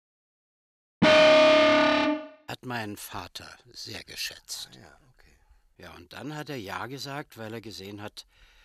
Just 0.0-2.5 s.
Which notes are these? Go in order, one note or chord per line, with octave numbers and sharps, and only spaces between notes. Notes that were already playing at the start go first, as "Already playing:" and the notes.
D4 D#5